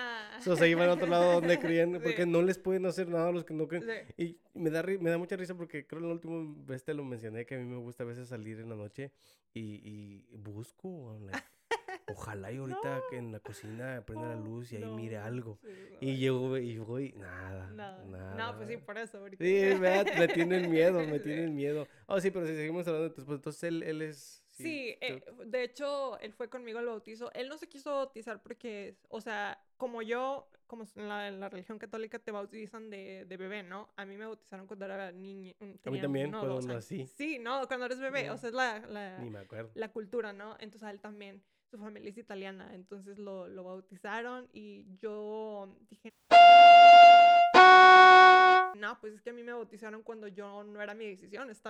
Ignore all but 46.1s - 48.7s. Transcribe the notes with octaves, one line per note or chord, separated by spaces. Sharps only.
F5
F#4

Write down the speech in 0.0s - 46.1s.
Ah. O sea, se iban a otro lado donde creían, porque no les pueden hacer nada a los que no creen. Y me da, me da mucha risa porque creo que la última vez te lo mencioné que a mí me gusta a veces salir en la noche y, y busco, Ojalá y ahorita en la cocina prenda la luz y ahí mire algo. y llego y voy, nada, nada. No, pues sí, por eso. Ahorita. Sí, me, me tienen miedo, me tienen miedo. Oh, sí, pero si seguimos hablando de tu entonces él, él es... Sí, eh, de hecho, él fue conmigo al bautizo. Él no se quiso bautizar porque, o sea, como yo, como en la, la religión católica te bautizan de, de, bebé, ¿no? A mí me bautizaron cuando era niña. A mí también, cuando nací. Sí, no, cuando eres bebé, o sea, es la, la, la cultura, ¿no? Entonces a él también su familia es italiana, entonces lo, lo, bautizaron y yo dije,